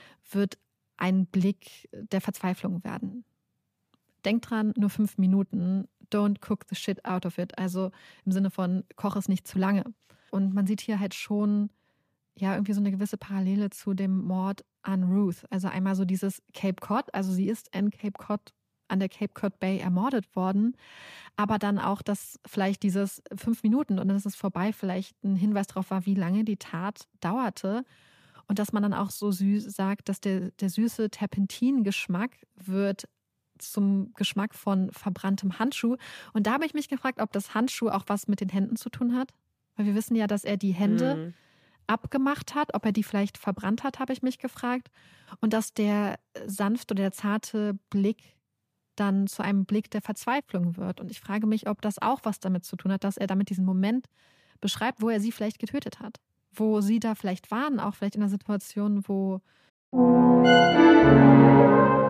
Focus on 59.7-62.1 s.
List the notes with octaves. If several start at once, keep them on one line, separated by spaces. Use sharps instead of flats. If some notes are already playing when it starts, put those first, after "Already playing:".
C#2 F3 B3
F5 F#6
D4 E4 A4
C#2 A#2 C#3
C5